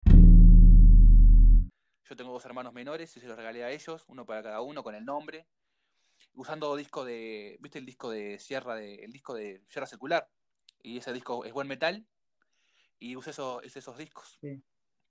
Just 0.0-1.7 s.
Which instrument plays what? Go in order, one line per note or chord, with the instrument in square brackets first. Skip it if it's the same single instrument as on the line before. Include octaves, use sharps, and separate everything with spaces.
[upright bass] D#1 F2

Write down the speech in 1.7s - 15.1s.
Yo tengo dos hermanos menores y se los regalé a ellos, uno para cada uno con el nombre, usando disco de, ¿viste el disco de sierra de, el disco de sierra circular? Y ese disco es buen metal y usé esos, esos discos. Sí.